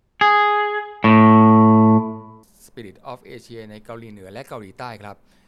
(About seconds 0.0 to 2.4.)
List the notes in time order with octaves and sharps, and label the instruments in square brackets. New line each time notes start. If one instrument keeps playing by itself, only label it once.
[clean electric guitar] G#4
A2